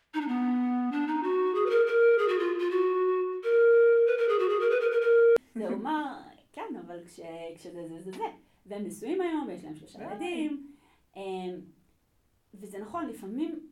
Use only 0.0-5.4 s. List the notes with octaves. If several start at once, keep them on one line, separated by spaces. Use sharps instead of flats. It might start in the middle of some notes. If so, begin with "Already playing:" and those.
D#4
D4
B3
D4
D#4
F#4
G#4
B4
A#4
A#4
G#4
F#4
F4
F4
F#4
A#4
B4
A#4
G#4
F#4
G#4
A#4
B4
A#4
A#4
A#4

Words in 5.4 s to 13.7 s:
והוא אמר, כן, אבל כשזה זה זה זה. והם נשואים היום, ויש להם שלושה ילדים. אמ, וזה נכון, לפעמים,